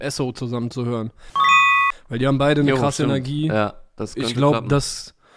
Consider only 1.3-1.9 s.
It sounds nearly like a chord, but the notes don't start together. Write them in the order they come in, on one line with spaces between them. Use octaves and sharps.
C#6 D#6 B6 D#7